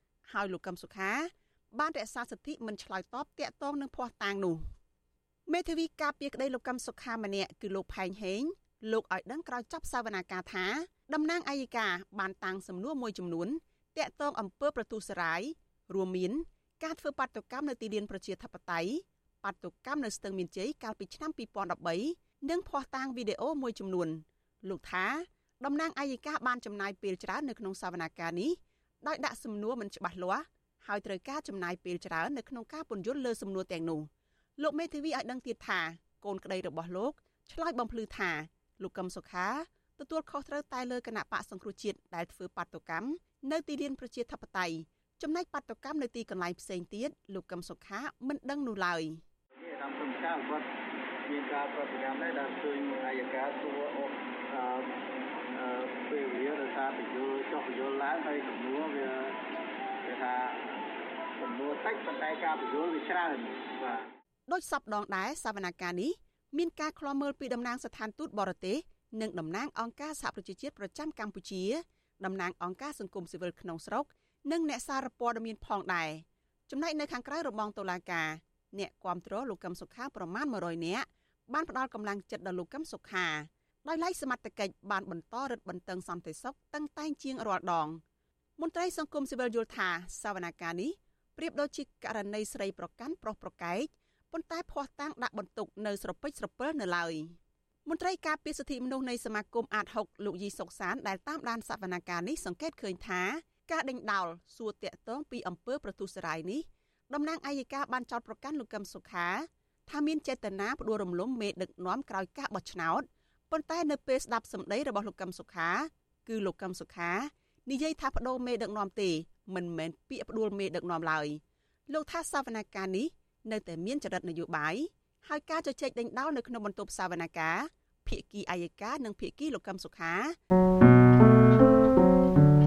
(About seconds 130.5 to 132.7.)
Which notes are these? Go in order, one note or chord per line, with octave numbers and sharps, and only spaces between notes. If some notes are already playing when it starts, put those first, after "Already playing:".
Already playing: F#3
B2
A3
C4
F#3
D3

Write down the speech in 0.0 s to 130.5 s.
ហើយលោកកឹមសុខាបានរក្សាសិទ្ធិមិនឆ្លើយតបតាក់ទងនឹងភ័ស្តុតាងនោះមេធាវីការពារក្តីលោកកឹមសុខាម្នាក់គឺលោកផែងហេងលោកឲ្យដឹងក្រោយចប់សវនាការថាតំណាងអាយកាបានតាំងសំណួរមួយចំនួនតាក់ទងអំពើប្រទូសរាយរួមមានការធ្វើបាតុកម្មនៅទីលានប្រជាធិបតេយ្យបាតុកម្មនៅស្ទឹងមានជ័យកាលពីឆ្នាំ 2013និងភ័ស្តុតាងវីដេអូមួយចំនួន លោកថាតំណាងអាយកាបានចំណាយពេលច្រើននៅក្នុងសវនាការនេះដោយដាក់សំណួរមិនច្បាស់លាស់ហើយត្រូវការចំណាយពេលច្រើននៅក្នុងការពន្យល់លើសំណួរទាំងនោះលោកមេធាវីឲ្យដឹងទៀតថាកូនក្តីរបស់លោកឆ្លើយបំភ្លឺថាលោកកឹមសុខាទទួលខុសត្រូវតែលើគណៈបកសង្គ្រោះជាតិដែលធ្វើបាតុកម្មនៅទីលានប្រជាធិបតេយ្យចំណែកបាតុកម្មនៅទីកន្លែងផ្សេងទៀតលោកកឹមសុខាមិនដឹងនោះឡើយតាមសំខាន់គាត់មានការប្រតិកម្មដែរដែលឃើញអាយកាសួរអូអឺពេលវាដោយសារពយល់ចុះពយល់ឡើងហើយចំនួនវាគេថាចំនួនតិចប៉ុន្តែការពយល់វាច្រើនបាទដោយសពដងដែរសវនកម្មនេះមានការខ្លាំមើលពីតំណាងស្ថានទូតបរទេសនិងតំណាងអង្គការសហប្រជាជាតិប្រចាំកម្ពុជាតំណាងអង្គការសង្គមស៊ីវិលក្នុងស្រុកនិងអ្នកសារព័ត៌មានផងដែរចំណែកនៅខាងក្រៅរបងតុលាការ អ្នកគាំទ្រលោកកឹមសុខាប្រមាណ100នាក់ បានផ្ដល់កម្លាំងចិត្តដល់លោកកឹមសុខាដោយឡែកសមត្ថកិច្ចបានបន្តរឹតបន្តឹងសន្តិសុខតឹងតែងជាងរាល់ដងមន្ត្រីសង្គមស៊ីវិលយល់ថាសវនកម្មនេះប្រៀបដូចជាករណីស្រីប្រកាន់ប្រុសប្រកែកប៉ុន្តែភ័ស្តុតាងដាក់បន្ទុកនៅស្រពេចស្រពិលនៅឡើយ មន្ត្រីការពារសិទ្ធិមនុស្សនៃសមាគមអាត6លោកយីសុកសានដែលតាមដានសវនកម្មនេះសង្កេតឃើញថា ការដេញដោលសួរតាក់ទងពីអំពើប្រទុសរាយនេះតំណាងអាយកាបានចោទប្រកាន់លោកកឹមសុខាថាមានចេតនាផ្ដួលរំលំមេដឹកនាំក្រោយការបោះឆ្នោតប៉ុន្តែនៅពេលស្ដាប់សម្ដីរបស់លោកកឹមសុខាគឺលោកកឹមសុខានិយាយថាបដូរមេដឹកនាំទេមិនមែនពាក្យផ្ដួលមេដឹកនាំឡើយលោកថាសវនកម្មនេះនៅតែមានចរិតនយោបាយហើយការជជែកដេញដោលនៅក្នុងបន្ទប់សវនកម្មភាគីអាយកានិងភាគីលោកកឹមសុខា